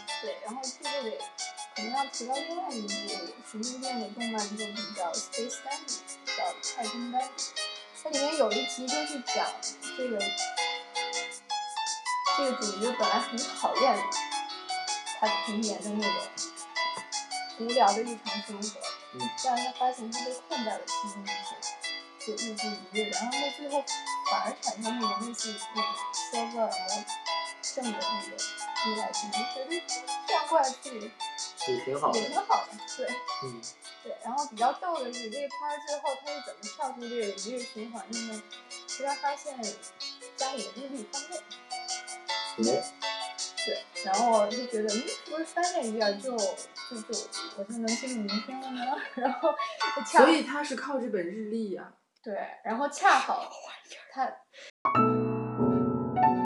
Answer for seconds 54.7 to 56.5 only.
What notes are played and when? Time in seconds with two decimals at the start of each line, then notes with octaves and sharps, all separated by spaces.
54.85 C#6
54.94 B1 B2 A3 E6
55.58 F#1 E2 B2 F#3 A3
56.16 F#5
56.23 B2 F#3 A5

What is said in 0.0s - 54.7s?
对，然后这就得可能要提到另外一部 神经病的动漫作品叫《Space Dandy》，叫《太空丹迪》。它里面有一集就是讲这个这个主角本来很讨厌他童年的那种无聊的日常生活，嗯但是他发现他被困在了其中，就日复一日，然后他最后反而产生那种类似于那种消极而正的那种依赖性，就觉得这样过下去也挺好的也挺好的，对。嗯，对，然后比较逗的是这个片儿最后他是怎么跳出这个一日循环的呢？是他发现家里的日历翻倍，哎，对，然后就觉得嗯，是不是翻那一页就就就我就能进入明天了呢？然后恰所以他是靠这本日历呀、对，然后恰好他